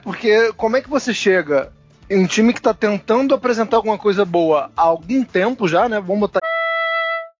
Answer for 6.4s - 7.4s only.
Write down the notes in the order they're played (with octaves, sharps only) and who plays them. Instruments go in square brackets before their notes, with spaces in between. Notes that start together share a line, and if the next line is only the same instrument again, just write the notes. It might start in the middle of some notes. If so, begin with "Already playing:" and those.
[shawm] E5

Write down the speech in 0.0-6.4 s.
Porque como é que você chega um time que está tentando apresentar alguma coisa boa há algum tempo já, né? Vamos botar